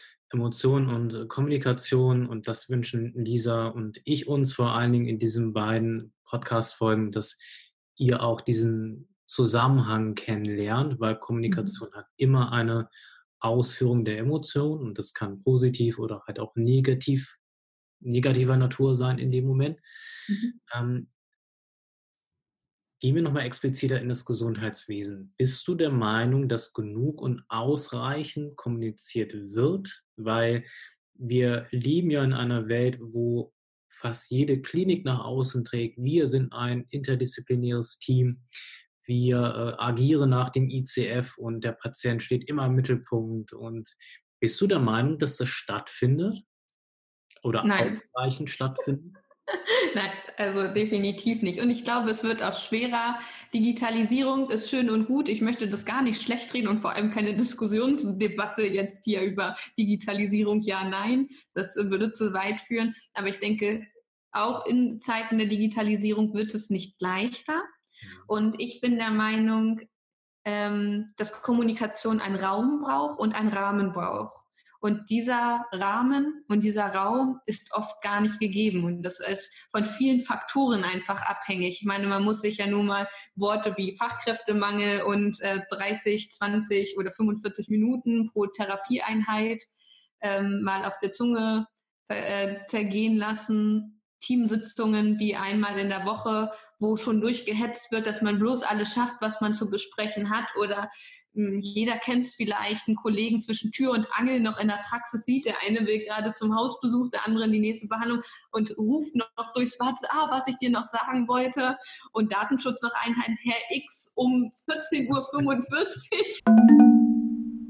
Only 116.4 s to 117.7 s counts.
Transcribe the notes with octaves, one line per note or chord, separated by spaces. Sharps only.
A3
A#3
D4
A#3